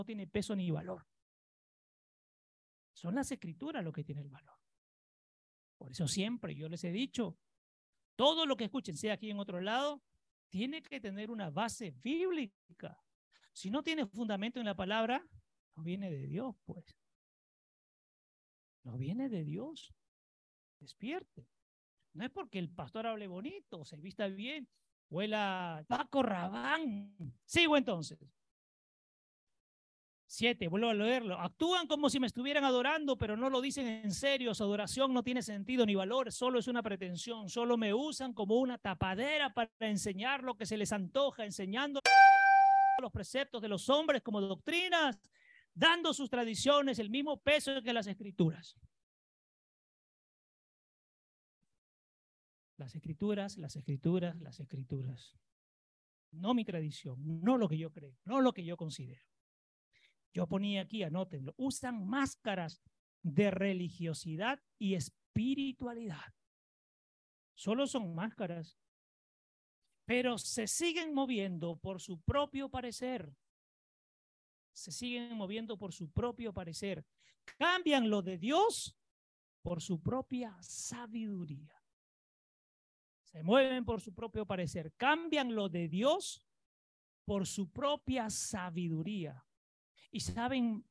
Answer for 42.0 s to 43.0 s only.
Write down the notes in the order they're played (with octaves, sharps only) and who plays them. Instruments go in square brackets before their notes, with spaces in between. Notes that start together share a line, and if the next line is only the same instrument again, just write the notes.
[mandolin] G5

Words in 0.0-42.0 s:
tiene peso ni valor. Son las escrituras lo que tiene el valor. Por eso siempre yo les he dicho, todo lo que escuchen, sea aquí en otro lado, tiene que tener una base bíblica. Si no tiene fundamento en la palabra, no viene de Dios, pues. No viene de Dios despierte. No es porque el pastor hable bonito, se vista bien, huela Paco Rabán. Sigo entonces. Siete, vuelvo a leerlo. Actúan como si me estuvieran adorando, pero no lo dicen en serio. Su adoración no tiene sentido ni valor, solo es una pretensión. Solo me usan como una tapadera para enseñar lo que se les antoja, enseñando